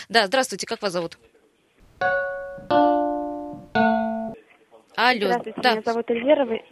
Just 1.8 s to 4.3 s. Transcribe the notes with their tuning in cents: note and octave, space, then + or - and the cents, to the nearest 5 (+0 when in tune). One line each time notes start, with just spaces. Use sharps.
C#5 +0 F#5 -15
D4 +0 F4 +10
A3 +25 F#5 -30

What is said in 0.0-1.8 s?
Да, здравствуйте, как вас зовут?